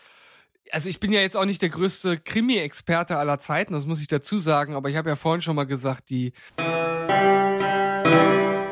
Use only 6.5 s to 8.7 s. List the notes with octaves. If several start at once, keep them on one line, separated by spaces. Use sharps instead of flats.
E3
G3
G3
E3
G3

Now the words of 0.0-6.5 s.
also ich bin ja jetzt auch nicht der größte Krimi-Experte aller Zeiten, das muss ich dazu sagen, aber ich habe ja vorhin schon mal gesagt, die,